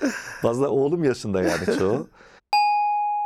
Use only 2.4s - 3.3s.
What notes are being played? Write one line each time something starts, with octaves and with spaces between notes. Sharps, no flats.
G#5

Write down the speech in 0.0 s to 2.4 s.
Fazla oğlum yaşında yani çoğu.